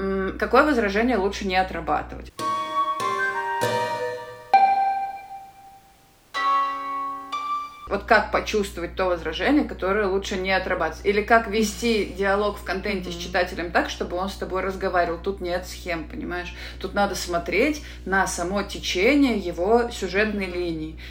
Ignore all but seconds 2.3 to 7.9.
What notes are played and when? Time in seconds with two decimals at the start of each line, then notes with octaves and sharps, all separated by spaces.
2.39 D#4 C#6
3.00 G3 C6
3.19 G6
3.34 A#5
3.61 B4 D5 D#5
4.54 G5
6.34 C#4 G4 C#5 E6
7.32 D6